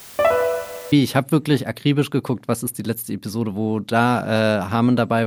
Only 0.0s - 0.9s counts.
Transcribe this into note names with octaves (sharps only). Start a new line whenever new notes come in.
D5
E5
B4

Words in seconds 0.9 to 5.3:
Ich habe wirklich akribisch geguckt, was ist die letzte Episode, wo da äh, Harmon dabei